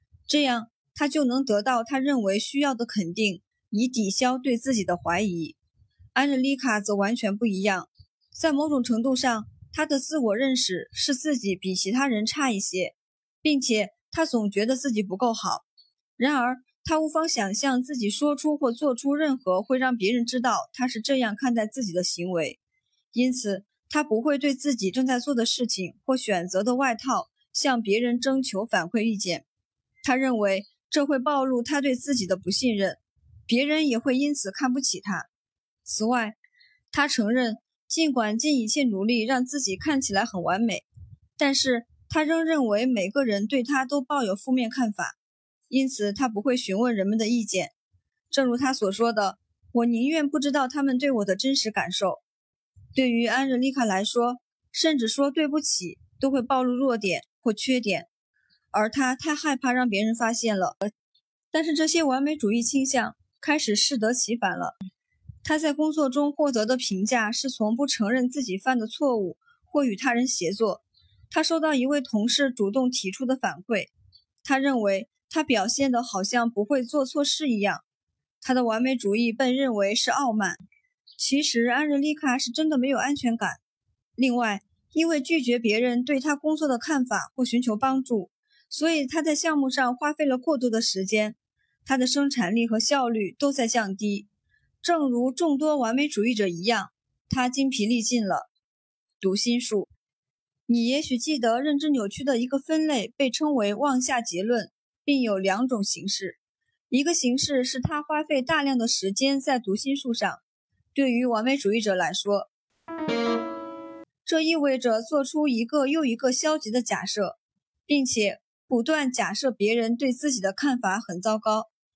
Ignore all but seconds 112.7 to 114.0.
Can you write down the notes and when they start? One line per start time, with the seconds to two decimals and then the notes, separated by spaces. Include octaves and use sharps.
112.88 E4
112.98 D#4
113.09 A#3 C#4
113.26 E4